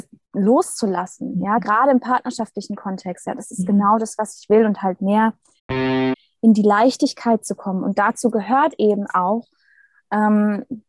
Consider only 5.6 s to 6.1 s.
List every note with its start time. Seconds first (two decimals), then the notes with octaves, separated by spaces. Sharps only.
5.70 C3